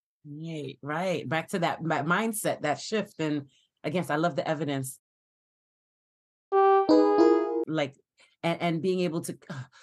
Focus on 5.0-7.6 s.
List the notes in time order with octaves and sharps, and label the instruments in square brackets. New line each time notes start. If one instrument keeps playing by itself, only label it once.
[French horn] G4
[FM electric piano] D#4 B4 [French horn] G#4
[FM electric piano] E4 F4 A#4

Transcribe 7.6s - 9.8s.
Like and, and being able to uh,